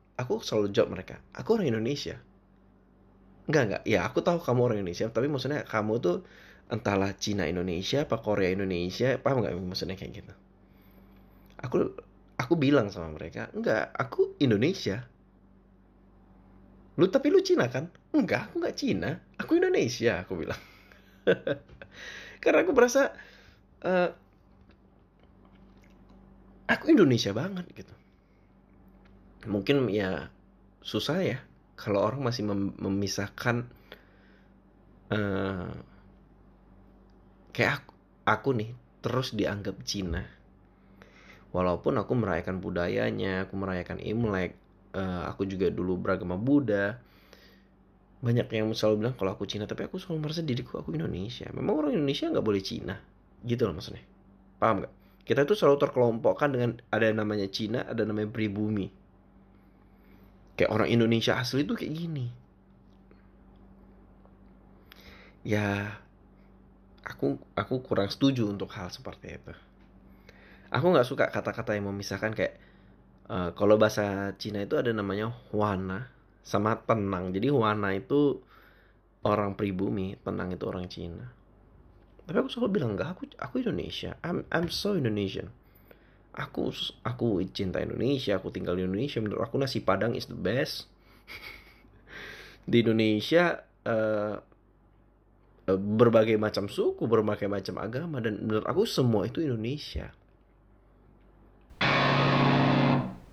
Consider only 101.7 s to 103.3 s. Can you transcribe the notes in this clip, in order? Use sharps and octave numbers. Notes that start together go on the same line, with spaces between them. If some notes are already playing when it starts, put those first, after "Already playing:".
B1 C#3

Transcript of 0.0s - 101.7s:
aku selalu jawab mereka, aku orang Indonesia. Enggak enggak, ya aku tahu kamu orang Indonesia, tapi maksudnya kamu tuh entahlah Cina Indonesia, apa Korea Indonesia, paham nggak maksudnya kayak gitu. Aku aku bilang sama mereka, enggak, aku Indonesia. Lu tapi lu Cina kan? Enggak, aku enggak Cina, aku Indonesia, aku bilang. Karena aku merasa uh, aku Indonesia banget gitu mungkin ya susah ya kalau orang masih mem memisahkan uh, kayak aku, aku nih terus dianggap Cina walaupun aku merayakan budayanya aku merayakan Imlek uh, aku juga dulu beragama Buddha banyak yang selalu bilang kalau aku Cina tapi aku selalu merasa diriku aku Indonesia memang orang Indonesia nggak boleh Cina gitu loh maksudnya paham nggak kita itu selalu terkelompokkan dengan ada namanya Cina, ada namanya pribumi. Kayak orang Indonesia asli itu kayak gini. Ya, aku aku kurang setuju untuk hal seperti itu. Aku nggak suka kata-kata yang memisahkan kayak uh, kalau bahasa Cina itu ada namanya Huana sama tenang. Jadi Huana itu orang pribumi, tenang itu orang Cina. Tapi aku selalu bilang enggak aku aku Indonesia. I'm I'm so Indonesian. Aku aku cinta Indonesia aku tinggal di Indonesia. Menurut aku nasi padang is the best. Di Indonesia uh, berbagai macam suku berbagai macam agama dan menurut aku semua itu Indonesia